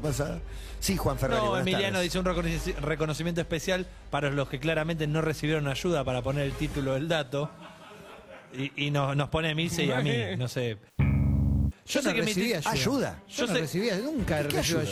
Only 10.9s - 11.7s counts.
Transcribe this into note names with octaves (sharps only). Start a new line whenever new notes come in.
C#2 F#2 B2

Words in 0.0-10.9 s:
pasada. Sí, Juan Ferrari. No, buenas Emiliano tardes. dice un reconoci- reconocimiento especial para los que claramente no recibieron ayuda para poner el título del dato. Y, y nos, nos pone a Milce y a mí, no sé.